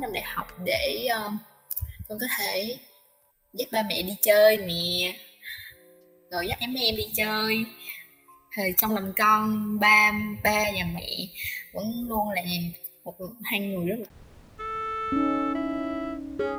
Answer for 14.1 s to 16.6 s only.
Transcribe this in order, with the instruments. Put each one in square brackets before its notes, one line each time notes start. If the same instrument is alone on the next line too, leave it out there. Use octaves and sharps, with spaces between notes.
[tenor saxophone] A4
[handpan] C#4 D#4
[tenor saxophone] E4
[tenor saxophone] C#4 [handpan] G#4